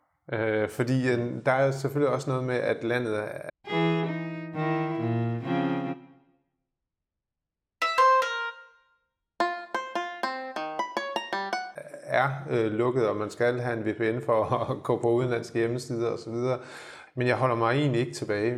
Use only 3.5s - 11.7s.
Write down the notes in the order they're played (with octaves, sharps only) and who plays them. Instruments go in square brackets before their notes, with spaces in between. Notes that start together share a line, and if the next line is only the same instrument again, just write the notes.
[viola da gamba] E3 G#4
D#4
D#3 E4
A#2
C#3 F3 C4
[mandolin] E5
C5
A#4
[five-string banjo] F4
C5
F4
C4
D#3
B5
C#5
A#5
G3
F#5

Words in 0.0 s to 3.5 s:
Øh, fordi øh, der er selvfølgelig også noget med, at landet